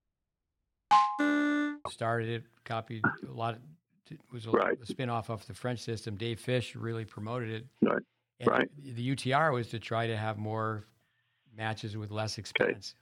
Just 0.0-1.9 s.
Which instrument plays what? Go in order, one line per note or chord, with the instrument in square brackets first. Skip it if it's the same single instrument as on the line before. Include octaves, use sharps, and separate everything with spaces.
[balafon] G#5 C6
[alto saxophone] D4